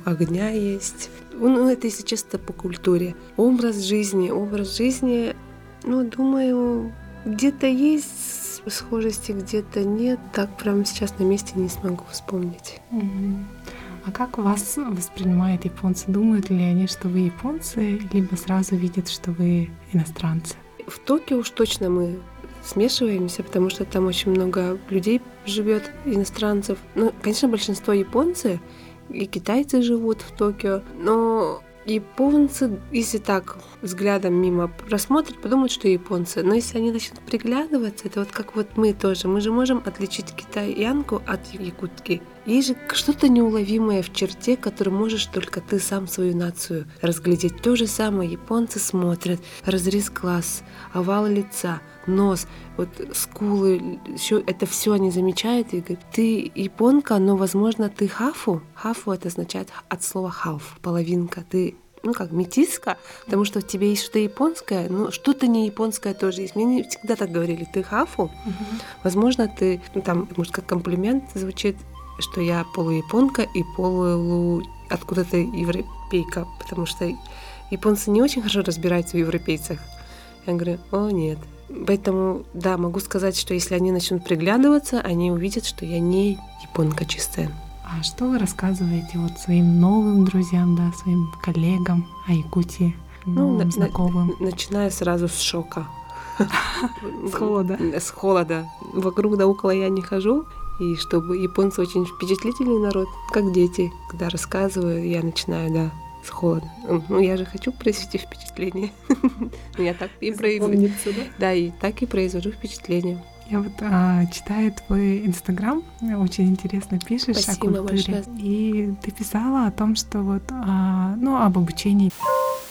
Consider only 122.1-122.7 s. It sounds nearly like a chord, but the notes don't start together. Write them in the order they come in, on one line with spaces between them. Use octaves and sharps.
A#5 C6 D5 C5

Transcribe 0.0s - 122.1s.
огня есть. Ну, это, если честно, по культуре. Образ жизни, образ жизни, ну, думаю, где-то есть схожести, где-то нет. Так прямо сейчас на месте не смогу вспомнить. Mm-hmm. А как вас воспринимают японцы? Думают ли они, что вы японцы, либо сразу видят, что вы иностранцы? В Токио уж точно мы смешиваемся, потому что там очень много людей живет, иностранцев. Ну, конечно, большинство японцы и китайцы живут в Токио, но Японцы, если так взглядом мимо просмотрят, подумают, что японцы. Но если они начнут приглядываться, это вот как вот мы тоже. Мы же можем отличить китаянку от якутки. Есть же что-то неуловимое в черте, которое можешь только ты сам свою нацию разглядеть. То же самое японцы смотрят. Разрез глаз, овал лица, нос, вот скулы, все, это все они замечают и говорят, ты японка, но, возможно, ты хафу. Хафу это означает от слова халф, половинка. Ты ну как, метиска, потому что в тебе есть что-то японское, но что-то не японское тоже есть. Мне не всегда так говорили, ты хафу, угу. возможно, ты, ну там, может, как комплимент звучит, что я полуяпонка и полу откуда-то европейка, потому что японцы не очень хорошо разбираются в европейцах. Я говорю, о нет. Поэтому, да, могу сказать, что если они начнут приглядываться, они увидят, что я не японка чистая. А что вы рассказываете вот своим новым друзьям, да, своим коллегам о Якутии, Ну, новым на- знакомым? на- начиная сразу с шока. С холода. С холода. Вокруг да около я не хожу. И чтобы японцы очень впечатлительный народ, как дети. Когда рассказываю, я начинаю, да, с холода. Ну, я же хочу произвести впечатление. Я так и произвожу. Да, и так и произвожу впечатление. Я вот а, читаю твой инстаграм, очень интересно пишешь Спасибо о культуре. большое. И ты писала о том, что вот, а, ну, об обучении